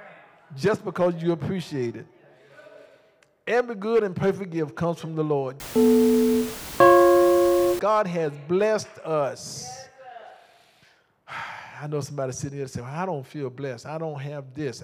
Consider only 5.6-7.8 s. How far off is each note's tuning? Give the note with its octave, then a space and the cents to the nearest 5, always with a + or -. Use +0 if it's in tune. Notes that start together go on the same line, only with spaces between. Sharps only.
B3 -15 A4 +0
F4 +0 C#5 -20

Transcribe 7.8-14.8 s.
God has blessed us. I know somebody sitting here saying, well, I don't feel blessed. I don't have this.